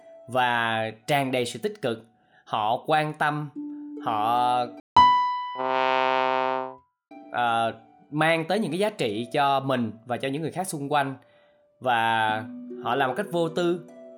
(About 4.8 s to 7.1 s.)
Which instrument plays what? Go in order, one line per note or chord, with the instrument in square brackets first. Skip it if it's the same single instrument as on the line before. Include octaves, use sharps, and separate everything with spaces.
[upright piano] B5
[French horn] C3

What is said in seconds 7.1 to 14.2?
uh, mang tới những cái giá trị cho mình và cho những người khác xung quanh. Và họ làm một cách vô tư.